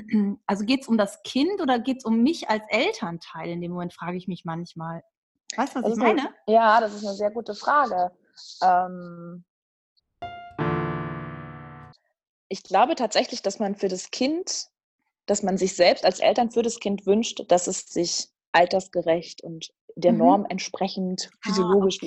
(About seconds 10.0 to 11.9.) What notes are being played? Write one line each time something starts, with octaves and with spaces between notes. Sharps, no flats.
F5
E2 A#2 D3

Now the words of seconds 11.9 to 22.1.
ich glaube tatsächlich, dass man für das Kind, dass man sich selbst als Eltern für das Kind wünscht, dass es sich altersgerecht und der mhm. Norm entsprechend, ah, physiologisch, ah, okay.